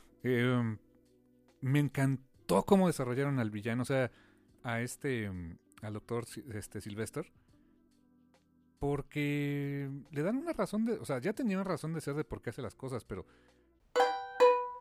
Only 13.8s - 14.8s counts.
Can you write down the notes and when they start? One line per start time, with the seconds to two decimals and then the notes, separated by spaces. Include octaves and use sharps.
13.96 B4 G5
14.40 B4